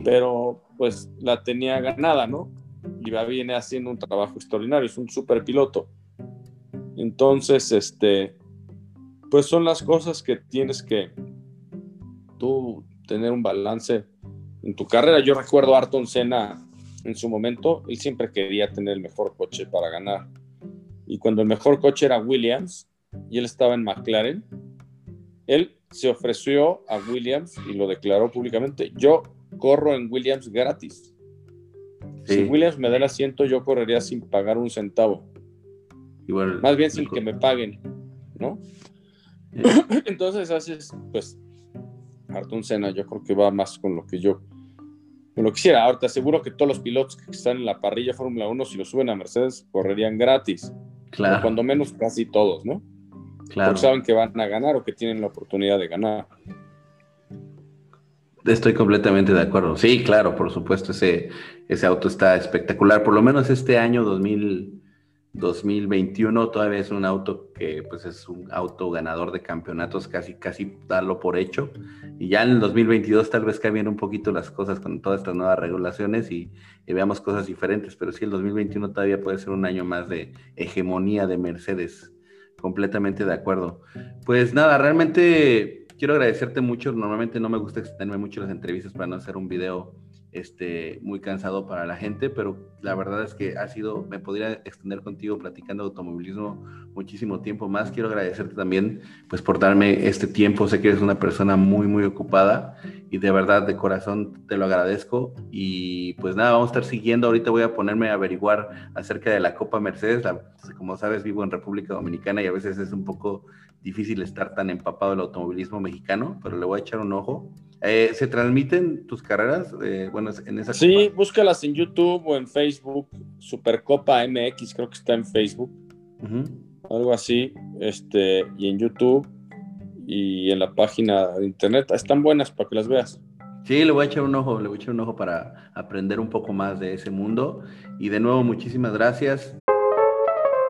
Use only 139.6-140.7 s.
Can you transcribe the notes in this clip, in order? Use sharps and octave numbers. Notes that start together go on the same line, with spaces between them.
G#4 C5
D#5
A4 C#5
E5
D#5
C#5
C5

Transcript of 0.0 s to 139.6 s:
Pero pues la tenía ganada, ¿no? Y va, viene haciendo un trabajo extraordinario, es un super piloto. Entonces, este, pues son las cosas que tienes que tú tener un balance en tu carrera. Yo recuerdo a Ayrton Senna en su momento, él siempre quería tener el mejor coche para ganar. Y cuando el mejor coche era Williams y él estaba en McLaren, él se ofreció a Williams y lo declaró públicamente, yo corro en Williams gratis. Si Williams me da el asiento, yo correría sin pagar un centavo. Más bien sin que me paguen, ¿no? Entonces haces, pues, Artun Senna, yo creo que va más con lo que yo con lo quisiera. Ahora te aseguro que todos los pilotos que están en la parrilla Fórmula 1, si lo suben a Mercedes, correrían gratis. Claro. cuando menos casi todos, ¿no? Claro. Porque saben que van a ganar o que tienen la oportunidad de ganar. Estoy completamente de acuerdo. Sí, claro, por supuesto, ese, ese auto está espectacular. Por lo menos este año 2000, 2021 todavía es un auto que pues es un auto ganador de campeonatos, casi, casi darlo por hecho. Y ya en el 2022 tal vez cambien un poquito las cosas con todas estas nuevas regulaciones y, y veamos cosas diferentes. Pero sí, el 2021 todavía puede ser un año más de hegemonía de Mercedes. Completamente de acuerdo. Pues nada, realmente quiero agradecerte mucho. Normalmente no me gusta extenderme mucho las entrevistas para no hacer un video este, muy cansado para la gente, pero la verdad es que ha sido, me podría extender contigo platicando de automovilismo muchísimo tiempo más. Quiero agradecerte también, pues, por darme este tiempo. Sé que eres una persona muy, muy ocupada y de verdad, de corazón, te lo agradezco. Y pues nada, vamos a estar siguiendo. Ahorita voy a ponerme a averiguar acerca de la Copa Mercedes. como sabes, vivo en República Dominicana y a veces es un poco difícil estar tan empapado del automovilismo mexicano, pero le voy a echar un ojo. Eh, ¿Se transmiten tus carreras? Eh, bueno, en esa Sí, búscalas en YouTube o en Facebook. Supercopa MX, creo que está en Facebook. Algo así. Este, y en YouTube y en la página de internet. Están buenas para que las veas. Sí, le voy a echar un ojo, le voy a echar un ojo para aprender un poco más de ese mundo. Y de nuevo, muchísimas gracias.